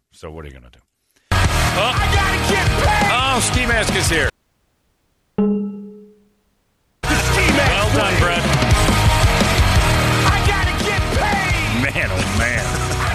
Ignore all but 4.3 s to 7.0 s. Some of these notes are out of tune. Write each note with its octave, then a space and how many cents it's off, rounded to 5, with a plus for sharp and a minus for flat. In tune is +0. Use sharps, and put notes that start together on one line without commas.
G3 +40 G#4 +30